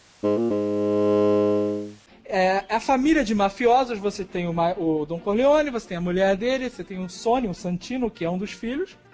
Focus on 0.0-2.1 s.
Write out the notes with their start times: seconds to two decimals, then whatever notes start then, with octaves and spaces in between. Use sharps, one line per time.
0.23 G#2
0.37 A#2
0.50 G#2